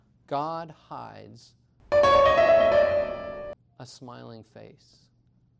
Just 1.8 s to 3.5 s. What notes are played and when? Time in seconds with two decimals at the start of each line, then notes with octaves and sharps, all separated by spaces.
1.92 D5
2.03 C#5
2.15 C#5
2.25 D#5
2.37 E5
2.48 E5
2.60 D#5
2.72 D5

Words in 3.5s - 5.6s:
a smiling face.